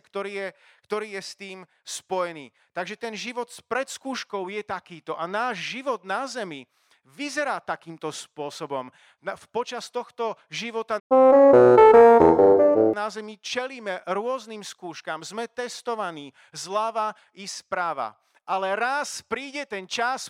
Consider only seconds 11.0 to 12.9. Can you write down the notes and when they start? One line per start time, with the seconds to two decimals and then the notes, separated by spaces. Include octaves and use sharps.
11.11 C4
11.32 C#4
11.53 B2
11.77 A4
11.94 A#3
12.20 E2
12.38 G2
12.59 D4
12.75 A2